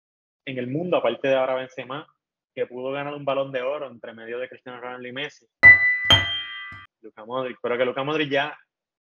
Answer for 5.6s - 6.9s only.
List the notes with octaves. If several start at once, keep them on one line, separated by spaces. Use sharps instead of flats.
B6
G7